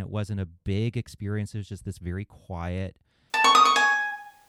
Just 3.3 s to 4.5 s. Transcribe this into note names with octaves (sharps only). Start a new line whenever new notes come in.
A5
C#6
D#6
C#6
G#5